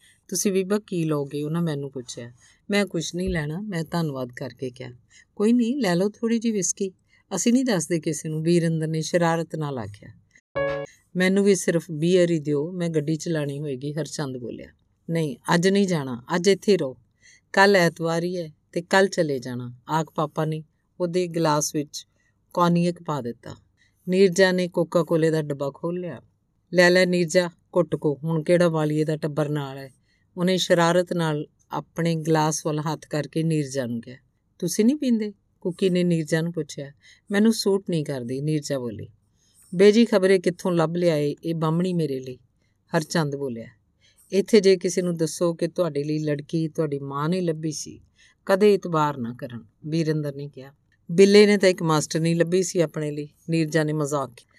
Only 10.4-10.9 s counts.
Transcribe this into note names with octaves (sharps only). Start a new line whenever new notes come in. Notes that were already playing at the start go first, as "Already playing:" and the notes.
D3 C#5